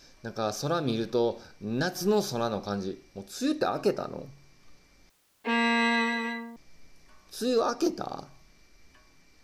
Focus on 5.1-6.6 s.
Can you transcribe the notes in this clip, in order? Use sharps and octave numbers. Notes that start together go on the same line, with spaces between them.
A#3 B6